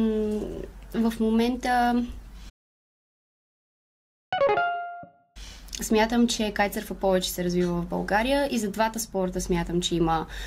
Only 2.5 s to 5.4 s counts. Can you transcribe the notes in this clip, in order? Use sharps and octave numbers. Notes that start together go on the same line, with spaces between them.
F#5
C#5
G#4
F5